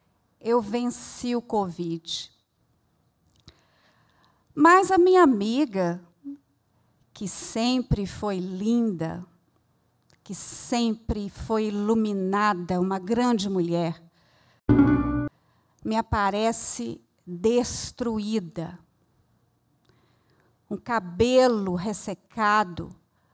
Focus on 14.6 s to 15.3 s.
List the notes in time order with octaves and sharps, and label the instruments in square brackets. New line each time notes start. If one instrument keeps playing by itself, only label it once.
[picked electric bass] B1 B2 D4
C#4
D4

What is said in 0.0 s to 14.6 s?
eu venci o Covid. Mas a minha amiga, que sempre foi linda, que sempre foi iluminada, uma grande mulher,